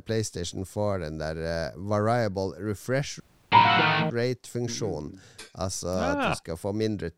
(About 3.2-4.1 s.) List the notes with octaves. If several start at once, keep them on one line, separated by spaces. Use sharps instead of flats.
A2 F#3 A#5 B5
F5 F#5 E6
D#3 E3 A3